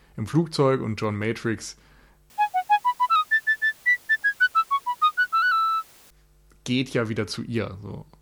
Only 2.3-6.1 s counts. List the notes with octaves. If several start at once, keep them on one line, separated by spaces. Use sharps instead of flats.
G#5
F#5
G#5
B5
B5
E6
D#6
A6
A6
A6
B6
A6
G#6
F#6
E6
C#6
B5
D#6
F#6
E6
F#6
E6